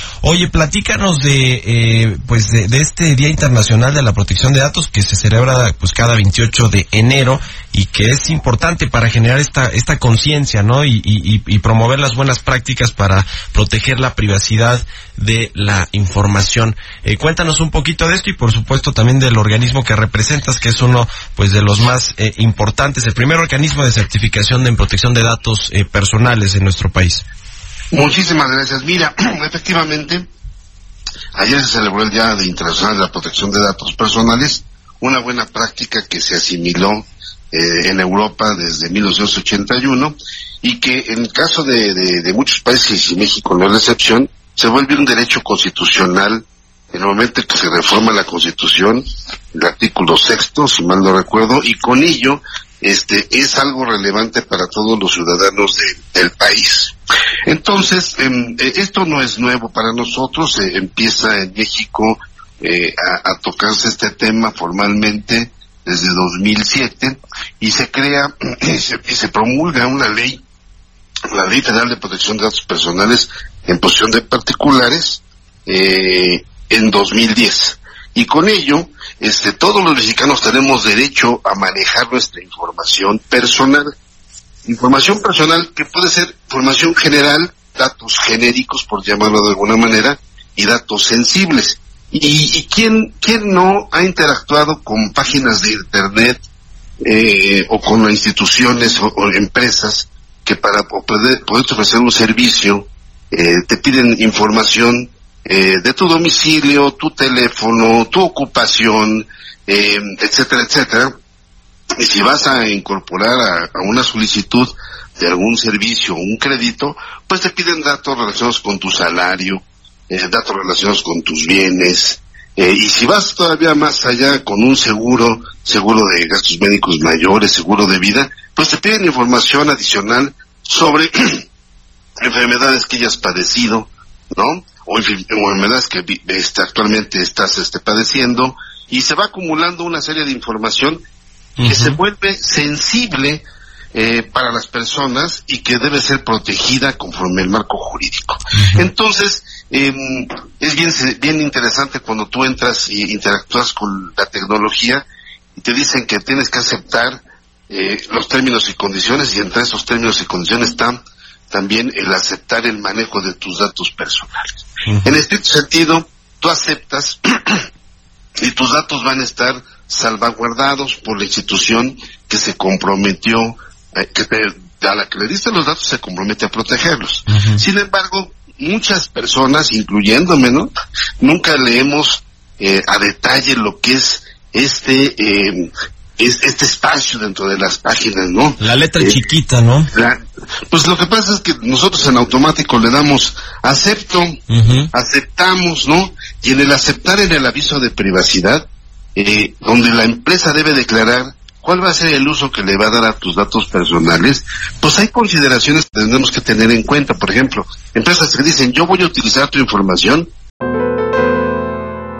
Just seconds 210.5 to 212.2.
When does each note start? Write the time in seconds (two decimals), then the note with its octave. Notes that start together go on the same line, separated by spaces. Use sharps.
210.60 E2 B2 A3 C5
210.74 A4
210.80 B4
210.98 A4
211.13 C5
211.16 E2 B2 A3 B4
211.36 B4